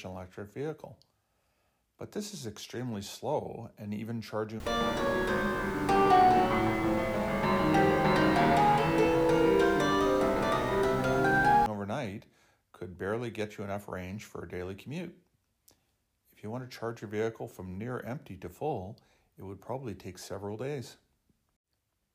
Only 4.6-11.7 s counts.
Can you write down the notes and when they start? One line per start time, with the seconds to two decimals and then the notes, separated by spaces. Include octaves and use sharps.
4.66 A#3 D5
4.81 B1
4.96 B2 C#5
5.13 F#3
5.27 G#1 C5
5.42 G#1
5.58 G2
5.74 D3
5.89 B1 G4
6.05 B1 F#4
6.20 A#2
6.30 F#3 A4
6.50 A2
6.66 A2
6.82 F3
6.97 A3
7.13 G#3
7.28 G1
7.43 F#2
7.59 D#3
7.74 F3 G4
7.89 G1
8.05 F#2
8.16 D#4
8.21 C#3
8.36 D#2 F4
8.52 D#2
8.57 G#4
8.66 C#3
8.78 A4
8.83 E3
8.98 B3 A4
9.13 C#3
9.29 E3 A#4
9.44 G3
9.59 F4 C5
9.76 D3 D5
9.91 G3
10.01 C4 D#5
10.21 B1 E5
10.36 B1
10.42 D5
10.52 B2 D#5
10.68 G3
10.83 C3 E5
10.98 C3
11.04 F5
11.14 D#3
11.24 G5
11.29 G3
11.44 A#3 G#5